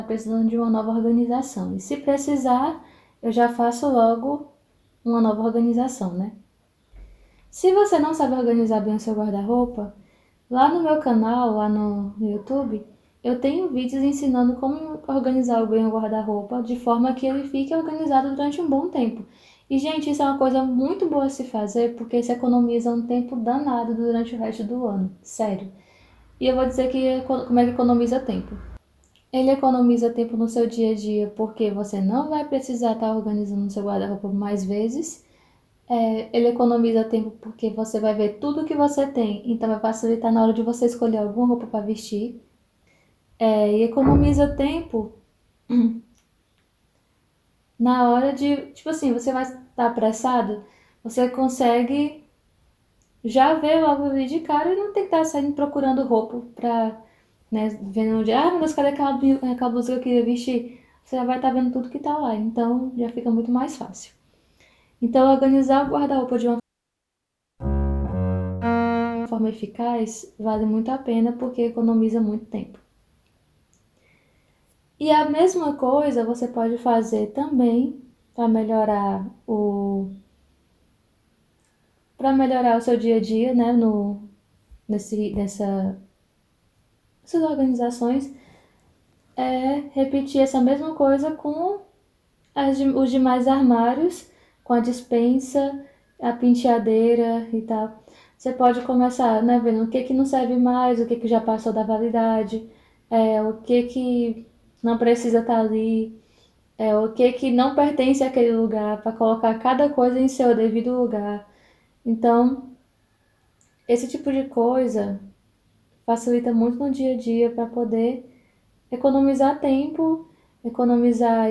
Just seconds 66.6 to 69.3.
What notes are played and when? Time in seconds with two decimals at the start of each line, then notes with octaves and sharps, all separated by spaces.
67.62 C#2
68.09 F#2
68.63 A#3